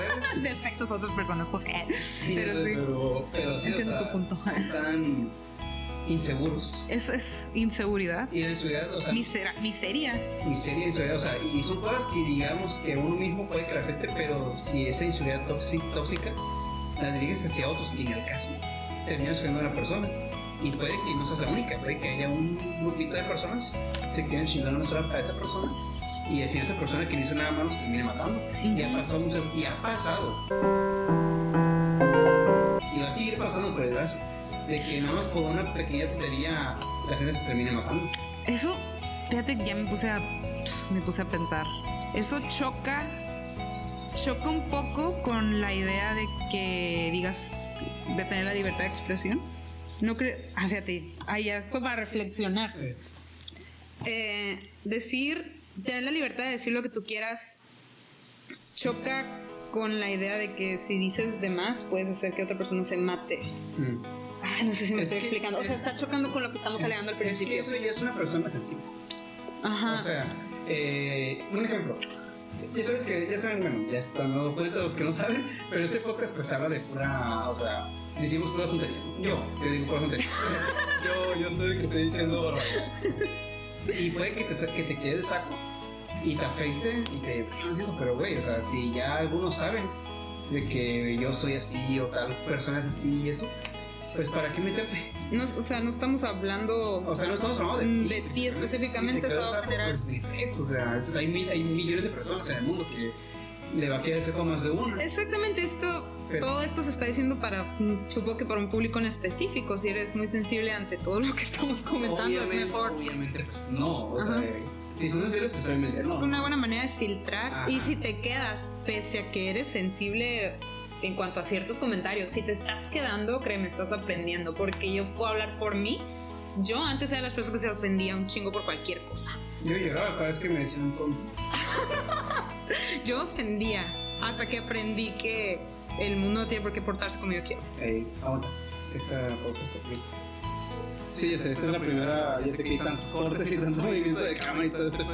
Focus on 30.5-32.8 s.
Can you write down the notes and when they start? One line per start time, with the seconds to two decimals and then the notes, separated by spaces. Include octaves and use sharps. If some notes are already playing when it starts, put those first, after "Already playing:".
Already playing: G3 C5
30.62 G3
31.08 E3
31.54 E3
32.00 C#3 C5
32.14 A#4
32.26 C5
32.46 G3